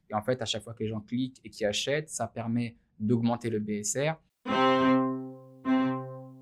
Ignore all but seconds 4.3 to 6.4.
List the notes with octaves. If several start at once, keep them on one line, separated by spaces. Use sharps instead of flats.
C3 C4
C3 C4